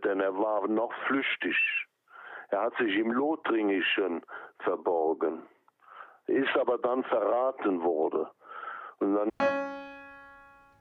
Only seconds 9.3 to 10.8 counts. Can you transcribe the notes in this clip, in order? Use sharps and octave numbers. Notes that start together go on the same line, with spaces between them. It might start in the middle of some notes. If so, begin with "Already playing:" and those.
C#4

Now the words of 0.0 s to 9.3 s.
denn er war noch flüchtig. Er hat sich im Lothringischen verborgen, ist aber dann verraten worden. Und dann